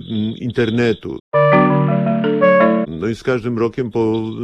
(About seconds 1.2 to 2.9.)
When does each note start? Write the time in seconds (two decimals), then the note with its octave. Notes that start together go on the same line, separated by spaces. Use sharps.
1.34 D3 D5
1.52 F#3 B3 D4 F#4
1.70 D3
1.88 F#3 A3
2.07 A3
2.24 D4 A4
2.42 F#3 C#5
2.60 A3 E4 A4 D5